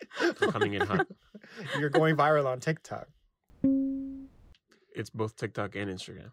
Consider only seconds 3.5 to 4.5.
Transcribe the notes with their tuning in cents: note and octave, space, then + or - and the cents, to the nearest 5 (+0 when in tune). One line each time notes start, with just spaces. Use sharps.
C#4 -45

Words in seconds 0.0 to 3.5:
I'm coming in hot. you're going viral on TikTok.